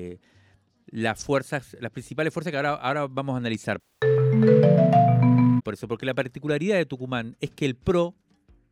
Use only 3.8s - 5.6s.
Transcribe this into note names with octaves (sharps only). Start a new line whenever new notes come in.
C3 A4
C3
A3
A4
D3 B4
F3 D5
B3 E5
B2 F5
B2
B3
B3